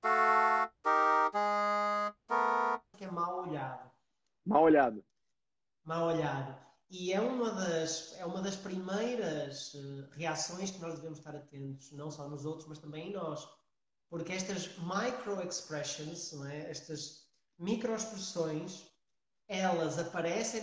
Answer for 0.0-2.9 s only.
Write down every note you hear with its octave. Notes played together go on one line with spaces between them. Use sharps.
A3 F#4 A4 F5
D#4 G4 A#4
G#3 G#4
A3 B3 A#4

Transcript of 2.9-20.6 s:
que é mal olhado. Mal olhado mal olhado. E é uma das, é uma das primeiras uh, reações que nós devemos estar atentos, não só nos outros, mas também em nós. Porque estas micro-expressions, é? estas micro-expressões, elas aparecem